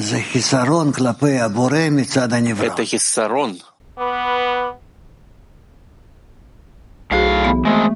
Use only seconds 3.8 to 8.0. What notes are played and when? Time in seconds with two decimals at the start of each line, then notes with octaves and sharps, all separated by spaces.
3.99 B3 B4 B5 D6
7.11 B1 A2 F#4 G#4 C5 F5
7.44 E3 B3 B5
7.65 G#3 A3 C4